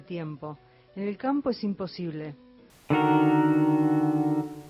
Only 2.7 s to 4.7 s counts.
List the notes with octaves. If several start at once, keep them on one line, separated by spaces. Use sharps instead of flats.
D3 D#3 F#4 A#4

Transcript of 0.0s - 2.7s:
tiempo. En el campo es imposible.